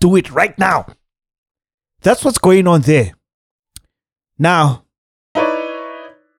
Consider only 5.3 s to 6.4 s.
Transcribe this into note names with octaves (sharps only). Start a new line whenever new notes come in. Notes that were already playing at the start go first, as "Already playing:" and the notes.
D#4 E4 B4 C#5 D5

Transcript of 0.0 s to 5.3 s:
do it right now. That's what's going on there. Now,